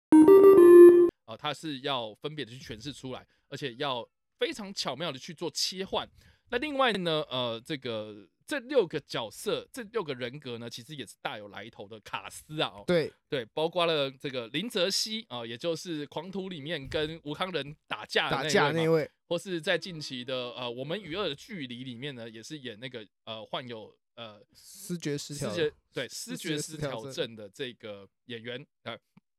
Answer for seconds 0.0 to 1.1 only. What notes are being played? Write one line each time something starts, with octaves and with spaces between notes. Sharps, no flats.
D#4
G4
G4
F4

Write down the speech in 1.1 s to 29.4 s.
啊、呃，它是要分别的去诠释出来，而且要非常巧妙的去做切换。那另外呢，呃，这个这六个角色，这六个人格呢，其实也是大有来头的卡斯啊，哦，对，对，包括了这个林泽熙啊、也就是《狂徒》里面跟吴康仁打架的打那位嘛架那位，或是在近期的呃《我们与恶的距离》里面呢，也是演那个呃患有呃视觉失调，对视觉失觉失调调症的这个演员啊、呃